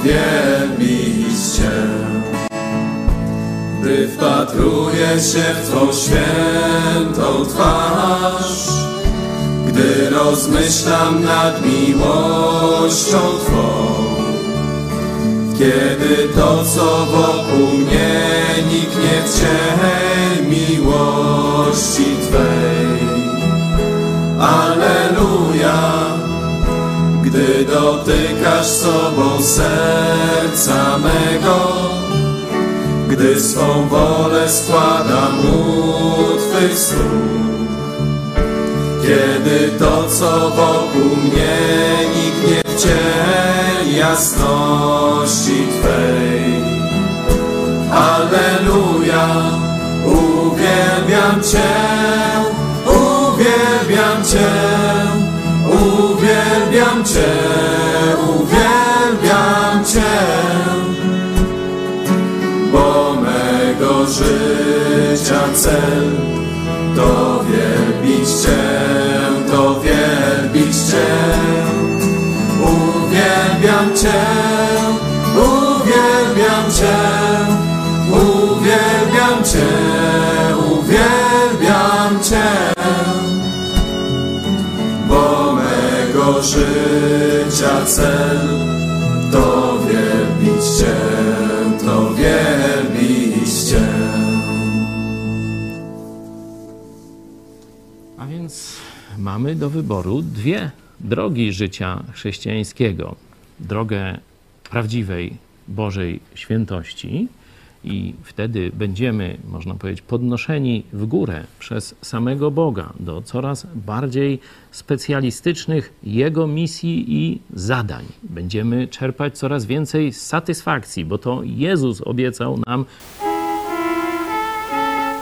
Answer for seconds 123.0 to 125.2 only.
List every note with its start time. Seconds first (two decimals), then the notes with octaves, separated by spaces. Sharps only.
123.21 E4 G#4
123.65 E4 F4
124.30 A4
124.70 C#4 A4